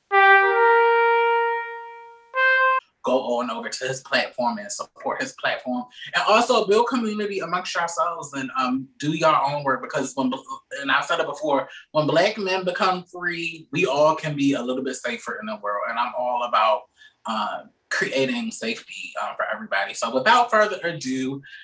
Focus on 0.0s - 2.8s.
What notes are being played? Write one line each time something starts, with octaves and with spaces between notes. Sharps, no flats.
G4
A#4
C5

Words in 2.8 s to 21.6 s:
go on over to his platform and support his platform. And also build community amongst yourselves and um, do your own work because when and i've said it before when black men become free we all can be a little bit safer in the world. And i'm all about uh, creating safety uh, for everybody. So without further ado